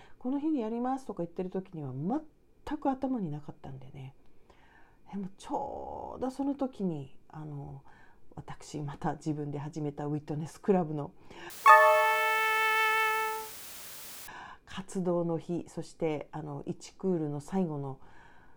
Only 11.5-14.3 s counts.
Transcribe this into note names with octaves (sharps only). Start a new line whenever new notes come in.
A4 D#5 A5 C#6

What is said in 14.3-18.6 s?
活動の日そしてあの1クールの最後の